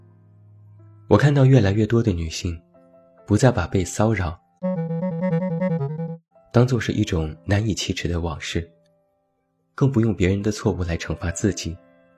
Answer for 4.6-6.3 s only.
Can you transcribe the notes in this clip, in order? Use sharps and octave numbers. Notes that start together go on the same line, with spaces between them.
F#3
E3
E3
F#3
E3
F#3
E3
F#3
E3
F#3
E3
C#3
D#3
E3
E3